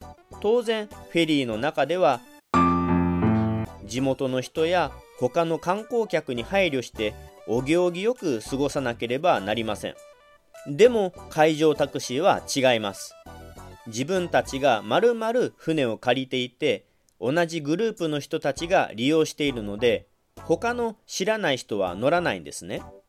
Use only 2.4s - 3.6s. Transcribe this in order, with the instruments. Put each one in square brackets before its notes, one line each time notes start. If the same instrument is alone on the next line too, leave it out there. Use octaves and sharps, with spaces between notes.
[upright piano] F2 D6
F2
A2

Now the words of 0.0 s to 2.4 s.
当然フェリーの中では